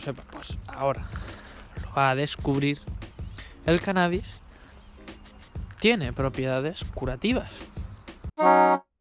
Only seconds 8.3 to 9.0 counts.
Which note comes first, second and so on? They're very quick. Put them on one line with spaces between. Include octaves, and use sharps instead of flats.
D#4 F#3 C#4